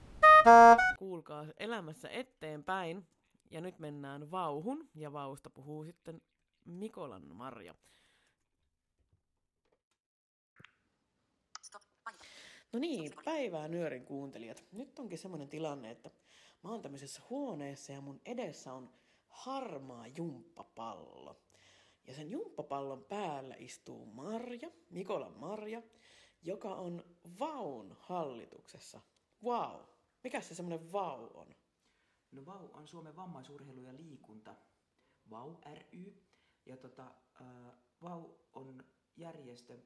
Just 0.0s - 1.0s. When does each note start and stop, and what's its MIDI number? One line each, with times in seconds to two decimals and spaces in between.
0.23 0.40 75
0.46 0.73 58
0.78 0.90 78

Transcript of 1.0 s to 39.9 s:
kuulkaa, elämässä eteenpäin. Ja nyt mennään vauhun, ja vausta puhuu sitten Mikolan Marja. No niin, päivää nyörin kuuntelijat. Nyt onkin semmoinen tilanne, että mä oon tämmöisessä huoneessa ja mun edessä on harmaa jumppapallo. Ja sen jumppapallon päällä istuu Marja, Mikolan Marja, joka on VAUn hallituksessa. Vau! Wow. Mikä se semmoinen VAU on? No VAU on Suomen vammaisurheilu ja liikunta, VAU ry. Ja tota, äh, VAU on järjestö,